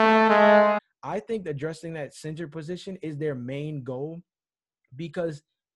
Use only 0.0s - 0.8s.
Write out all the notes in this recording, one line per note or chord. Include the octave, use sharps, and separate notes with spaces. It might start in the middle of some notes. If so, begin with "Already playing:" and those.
Already playing: A3
G#3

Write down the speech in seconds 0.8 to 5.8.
I think addressing that center position is their main goal because